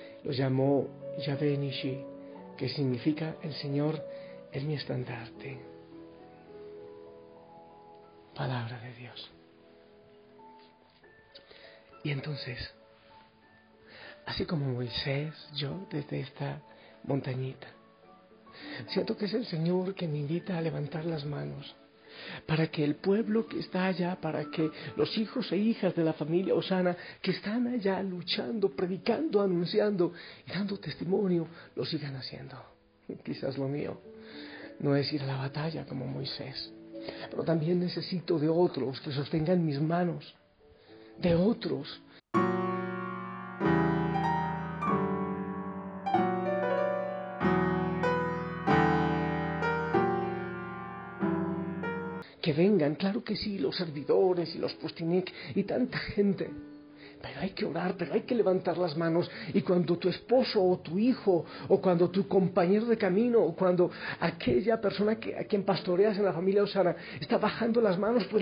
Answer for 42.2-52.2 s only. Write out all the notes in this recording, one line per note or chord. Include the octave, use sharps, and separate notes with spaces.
A#2 F#3 C#6
E2 C#3 E3 G3
G5
A#5
D6
F#2 D3 G3 C#6
G5
A#2 F#3 F#5
D5
B4
C#5
D5
E2 B2 F#3
B4
E2 D3 G3 G4
A#4
A#2 F#3 G4
F#2 E3 G3
A#4